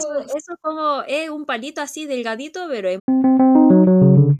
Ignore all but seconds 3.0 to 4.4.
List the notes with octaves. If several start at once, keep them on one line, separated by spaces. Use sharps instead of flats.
C4
C4
C4
D#4
F#3
F#3
C#3
D3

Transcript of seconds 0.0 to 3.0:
Eso, eso como es un palito así delgadito, pero es